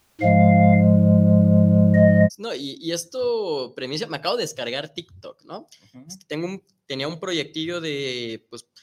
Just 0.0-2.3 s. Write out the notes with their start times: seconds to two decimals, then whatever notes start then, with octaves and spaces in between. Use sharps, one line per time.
0.21 G#2 F3 G#3 F5
1.94 D#5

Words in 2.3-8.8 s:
No, y, y esto premisa, me acabo de descargar TikTok, ¿no? Tengo un, tenía un proyectillo de, pues,